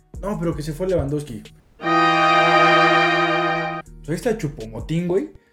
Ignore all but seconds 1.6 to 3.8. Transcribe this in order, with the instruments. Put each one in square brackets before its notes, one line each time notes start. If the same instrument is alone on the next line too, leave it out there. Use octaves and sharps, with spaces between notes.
[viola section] E3 F4 D#5 G5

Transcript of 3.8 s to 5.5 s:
Pues ahí está Chupomotín, güey,